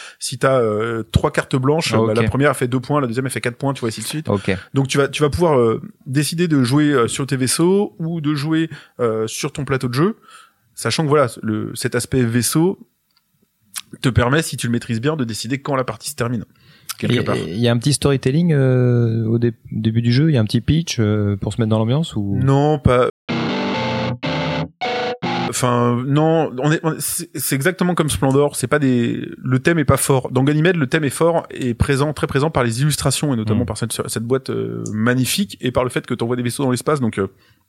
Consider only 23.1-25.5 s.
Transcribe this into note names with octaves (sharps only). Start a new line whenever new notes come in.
C3 E3 G3 A#3
G3 B3 D4 D#4 G4 A4
F#2 B2 A3 A#3 C5 A5
E2 D3 D#3 C4 D4
A#4 B4 E5 F#5
B2 F3 B3 F4 G5 G#5